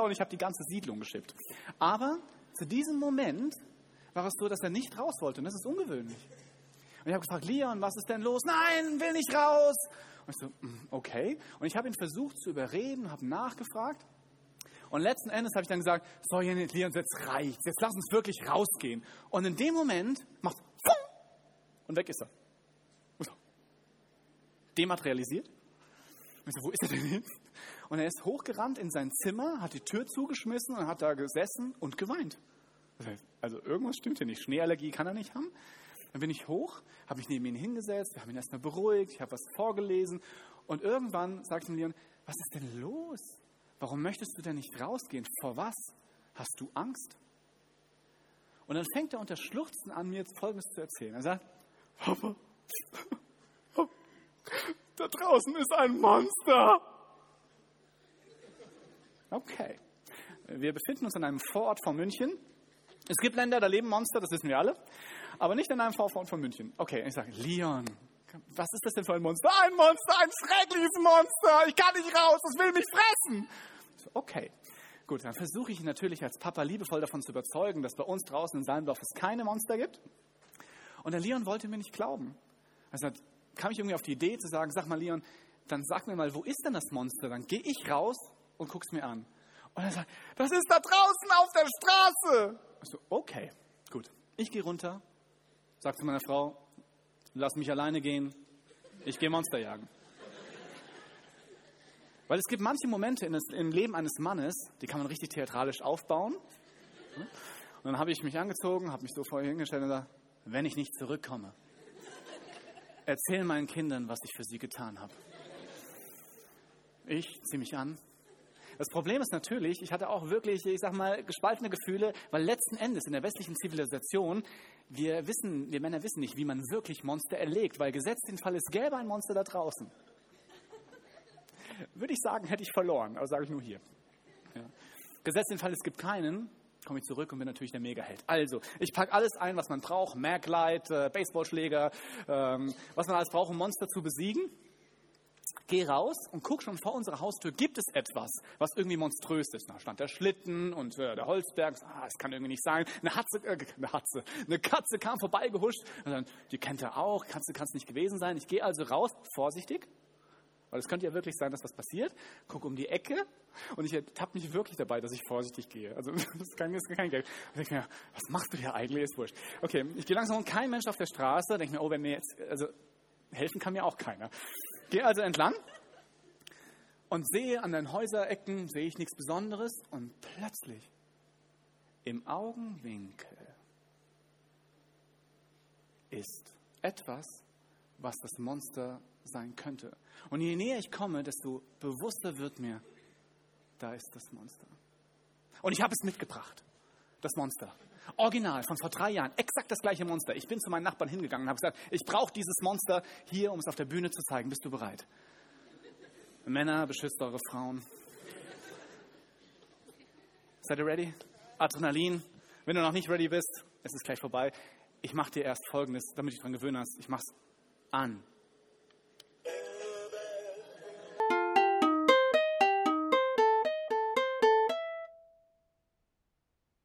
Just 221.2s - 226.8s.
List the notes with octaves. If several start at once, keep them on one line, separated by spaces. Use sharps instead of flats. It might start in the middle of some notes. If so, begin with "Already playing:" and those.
Already playing: A4
F4
G4
D#4
C5
D#5
G4
D#4
C5
A4
D#5
A4
C5
A4
E5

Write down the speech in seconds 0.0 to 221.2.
und ich habe die ganze Siedlung geschippt. Aber zu diesem Moment war es so, dass er nicht raus wollte. Und das ist ungewöhnlich. Und ich habe gefragt, Leon, was ist denn los? Nein, will nicht raus. Und ich so, mm, okay. Und ich habe ihn versucht zu überreden, habe nachgefragt. Und letzten Endes habe ich dann gesagt, so Leon, jetzt reicht's, jetzt lass uns wirklich rausgehen. Und in dem Moment macht und weg ist er. So. Dematerialisiert. Und so, wo ist er denn hin? Und er ist hochgerannt in sein Zimmer, hat die Tür zugeschmissen und hat da gesessen und geweint. Also irgendwas stimmt hier nicht. Schneeallergie kann er nicht haben. Dann bin ich hoch, habe mich neben ihn hingesetzt, wir haben ihn erstmal beruhigt, ich habe was vorgelesen und irgendwann sagte ich ihm Leon, was ist denn los? Warum möchtest du denn nicht rausgehen? Vor was? Hast du Angst? Und dann fängt er unter Schluchzen an, mir jetzt Folgendes zu erzählen. Er sagt, Papa, da draußen ist ein Monster. Okay. Wir befinden uns in einem Vorort von München. Es gibt Länder, da leben Monster, das wissen wir alle. Aber nicht in einem Vorort von München. Okay, ich sage, Leon, was ist das denn für ein Monster? Ein Monster, ein schreckliches Monster. Ich kann nicht raus, es will mich fressen. Okay, gut, dann versuche ich natürlich als Papa liebevoll davon zu überzeugen, dass bei uns draußen in Salmdorf es keine Monster gibt. Und der Leon wollte mir nicht glauben. Also kam ich irgendwie auf die Idee zu sagen, sag mal Leon, dann sag mir mal, wo ist denn das Monster? Dann gehe ich raus und guck's mir an. Und er sagt, das ist da draußen auf der Straße. Ich so, okay, gut. Ich gehe runter, sag zu meiner Frau, lass mich alleine gehen, ich gehe Monster jagen. Weil es gibt manche Momente im Leben eines Mannes, die kann man richtig theatralisch aufbauen. Und dann habe ich mich angezogen, habe mich so vorher hingestellt und gesagt, wenn ich nicht zurückkomme, erzähl meinen Kindern, was ich für sie getan habe. Ich ziehe mich an. Das Problem ist natürlich, ich hatte auch wirklich, ich sag mal, gespaltene Gefühle, weil letzten Endes in der westlichen Zivilisation, wir wissen, wir Männer wissen nicht, wie man wirklich Monster erlegt, weil gesetzt den Fall, es gäbe ein Monster da draußen würde ich sagen, hätte ich verloren, aber sage ich nur hier. Ja. Gesetzt den Fall, es gibt keinen, komme ich zurück und bin natürlich der Megaheld. Also, ich packe alles ein, was man braucht, Merklight, äh, Baseballschläger, ähm, was man alles braucht, um Monster zu besiegen. Geh raus und guck schon vor unserer Haustür, gibt es etwas, was irgendwie monströs ist. Da stand der Schlitten und äh, der Holzberg. Ah, das kann irgendwie nicht sein. Eine Hatze, äh, eine Hatze, eine Katze kam vorbeigehuscht. Und dann, die kennt er auch. Katze kann es nicht gewesen sein. Ich gehe also raus, vorsichtig, weil es könnte ja wirklich sein, dass was passiert. Guck um die Ecke und ich ertappe mich wirklich dabei, dass ich vorsichtig gehe. Also das ist kein, das kein Geld. Ich denke mir, was machst du hier eigentlich? Ist wurscht. Okay, ich gehe langsam und kein Mensch auf der Straße. Denke mir, oh, wenn mir jetzt, also helfen kann mir auch keiner. Gehe also entlang und sehe an den Häuserecken, sehe ich nichts Besonderes und plötzlich im Augenwinkel ist etwas, was das Monster sein könnte. Und je näher ich komme, desto bewusster wird mir, da ist das Monster. Und ich habe es mitgebracht. Das Monster. Original von vor drei Jahren. Exakt das gleiche Monster. Ich bin zu meinen Nachbarn hingegangen und habe gesagt, ich brauche dieses Monster hier, um es auf der Bühne zu zeigen. Bist du bereit? Männer, beschützt eure Frauen. Seid ihr ready? Adrenalin. Wenn du noch nicht ready bist, es ist gleich vorbei. Ich mache dir erst Folgendes, damit du dich daran gewöhnen hast. Ich mach's an.